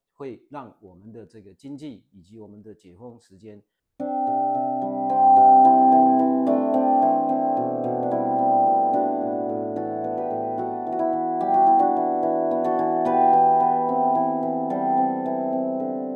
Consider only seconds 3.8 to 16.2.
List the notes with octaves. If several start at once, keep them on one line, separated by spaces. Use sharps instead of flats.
C4 D4
C3
C3
G3
C4
C3
C4 E4
E3
E3
A3 D4
C4
E3
C4
B2
B2
D4
G3 E4
C4
B2
B3 D4 F#4
A2
A2
E3 F#4 A4
B3
G4 B4
A2
B3 F#4 A4
E3
F#4
E4
E3
G3 G4
F#4
B3 E4
D4 F#4
E3
E3
B3
F#4 A4
E3
B3 G4 B4
E3
B3
C4
E3
E3
G3 A4 C5
C4
E3
C4
D3